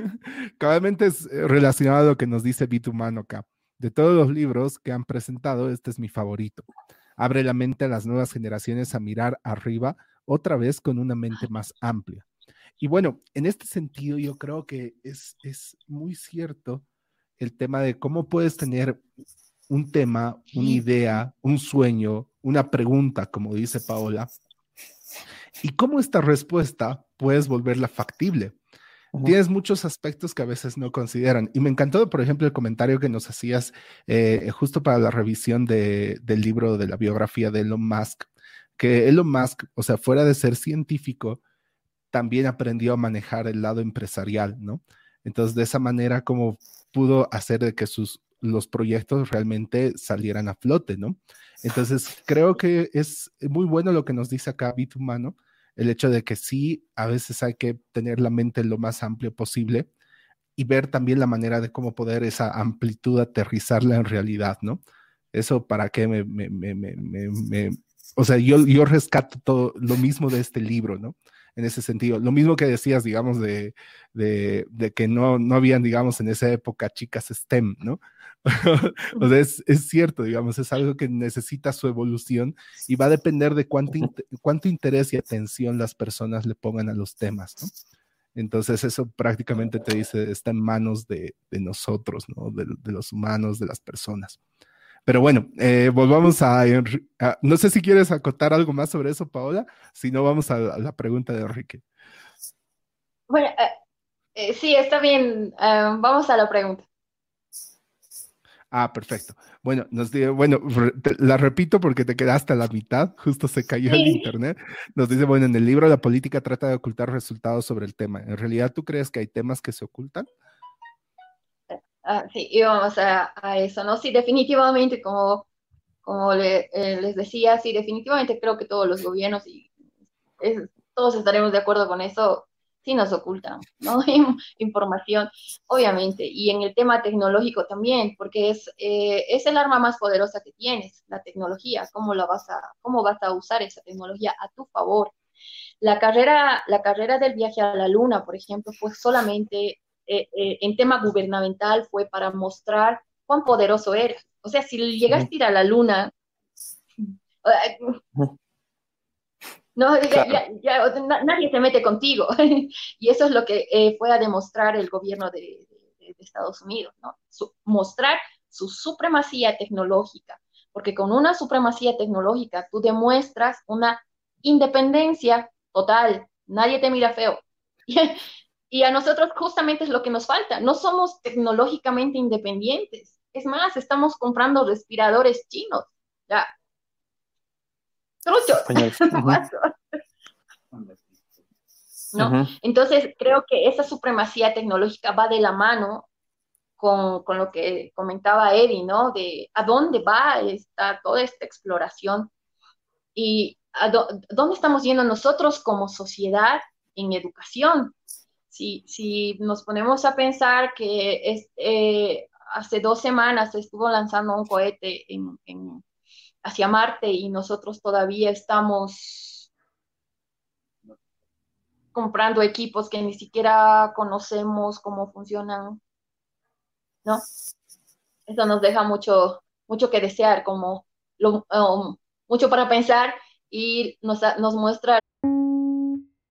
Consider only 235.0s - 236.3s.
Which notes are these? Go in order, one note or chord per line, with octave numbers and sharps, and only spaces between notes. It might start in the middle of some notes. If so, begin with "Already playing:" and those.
C#4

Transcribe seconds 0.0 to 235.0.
Cabalmente es relacionado a lo que nos dice Humano acá. De todos los libros que han presentado, este es mi favorito. Abre la mente a las nuevas generaciones a mirar arriba otra vez con una mente más amplia. Y bueno, en este sentido yo creo que es, es muy cierto el tema de cómo puedes tener un tema, una idea, un sueño, una pregunta, como dice Paola, y cómo esta respuesta puedes volverla factible. Tienes muchos aspectos que a veces no consideran. Y me encantó, por ejemplo, el comentario que nos hacías eh, justo para la revisión del libro de la biografía de Elon Musk, que Elon Musk, o sea, fuera de ser científico, también aprendió a manejar el lado empresarial, ¿no? Entonces, de esa manera, como pudo hacer de que sus los proyectos realmente salieran a flote, ¿no? Entonces, creo que es muy bueno lo que nos dice acá Bit Humano, el hecho de que sí, a veces hay que tener la mente lo más amplia posible y ver también la manera de cómo poder esa amplitud aterrizarla en realidad, ¿no? Eso para qué me, me, me, me o sea, yo, yo rescato todo lo mismo de este libro, ¿no? en ese sentido. Lo mismo que decías, digamos, de, de, de que no, no habían, digamos, en esa época chicas STEM, ¿no? o sea, es, es, cierto, digamos, es algo que necesita su evolución y va a depender de cuánto, cuánto interés y atención las personas le pongan a los temas, ¿no? Entonces eso prácticamente te dice, está en manos de, de nosotros, ¿no? De, de, los humanos, de las personas. Pero bueno, eh, volvamos a, No sé si quieres acotar algo más sobre eso, Paola. Si no, vamos a, la pregunta de Enrique. Bueno, eh, eh, sí, está bien. vamos a la pregunta. Ah, perfecto. Bueno, nos dice, bueno, la repito porque te quedaste a la mitad, justo se cayó el internet. Nos dice, bueno, en el libro la política trata de ocultar resultados sobre el tema. ¿En realidad tú crees que hay temas que se ocultan? Ah, sí, íbamos a, a, eso, ¿no? Sí, definitivamente, como, como eh, les decía, sí, definitivamente creo que todos los gobiernos y todos estaremos de acuerdo con eso, sí nos ocultan, ¿no? Información, obviamente, y en el tema tecnológico también, porque es, eh, es el arma más poderosa que tienes, la tecnología, cómo, la vas a, cómo vas a usar esa tecnología a tu favor. La carrera, la carrera del viaje a la luna, por ejemplo, fue solamente eh, eh, en tema gubernamental fue para mostrar cuán poderoso eres. O sea, si llegaste a ir a la luna, no, ya, nadie se mete contigo. y eso es lo que eh, fue a demostrar el gobierno de, Estados Unidos, ¿no? mostrar su supremacía tecnológica, porque con una supremacía tecnológica tú demuestras una independencia total, nadie te mira feo. Y a nosotros justamente es lo que nos falta. No somos tecnológicamente independientes. Es más, estamos comprando respiradores chinos. Ya. ¿No? Entonces, creo que esa supremacía tecnológica va de la mano con, con, lo que comentaba Eddie, ¿no? De a dónde va esta, toda esta exploración y a dónde estamos yendo nosotros como sociedad en educación. Si, nos ponemos a pensar que eh, hace dos semanas se estuvo lanzando un cohete hacia Marte y nosotros todavía estamos comprando equipos que ni siquiera conocemos cómo funcionan, ¿no? Eso nos deja mucho, mucho que desear, como um, mucho para pensar y nos, nos muestra